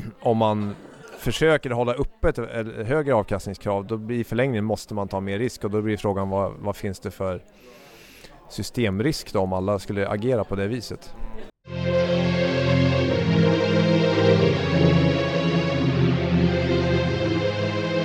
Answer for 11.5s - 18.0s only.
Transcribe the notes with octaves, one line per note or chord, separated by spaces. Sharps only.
F2 C3 F3 C5
C#5
C5
G#2 E3 A#4
C5
A#4
G4
F2 C#3 E3 C#5
E2 C3 F3
C5
G#2 E3
C5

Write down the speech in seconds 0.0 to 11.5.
om man försöker hålla uppe ett högre avkastningskrav då blir i förlängningen måste man ta mer risk och då blir frågan vad, vad finns det för systemrisk då om alla skulle agera på det viset?